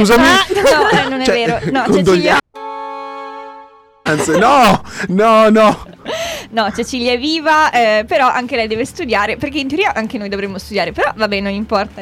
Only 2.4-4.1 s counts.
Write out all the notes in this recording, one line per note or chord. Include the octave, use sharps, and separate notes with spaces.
C#4 A4 A5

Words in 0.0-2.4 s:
scusami. Ah, no, eh, non è Cioè, vero. No, Cecilia.